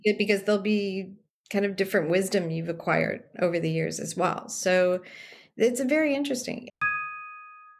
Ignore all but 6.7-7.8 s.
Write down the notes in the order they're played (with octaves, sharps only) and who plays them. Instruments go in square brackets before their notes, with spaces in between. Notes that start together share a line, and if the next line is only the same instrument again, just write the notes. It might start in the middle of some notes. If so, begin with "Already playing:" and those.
[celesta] D#6 G#6 D#7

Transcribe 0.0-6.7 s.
because there'll be kind of different wisdom you've acquired over the years as well. So it's a very interesting.